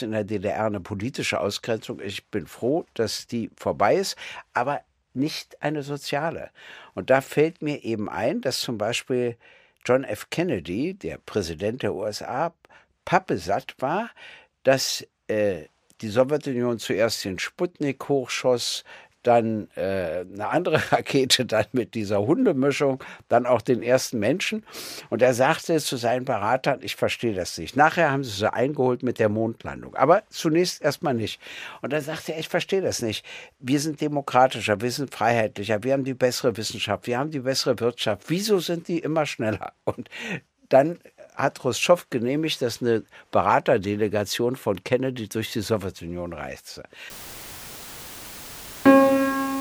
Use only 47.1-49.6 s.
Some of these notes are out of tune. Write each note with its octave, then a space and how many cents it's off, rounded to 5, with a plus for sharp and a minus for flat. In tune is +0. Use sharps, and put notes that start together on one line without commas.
C#4 -40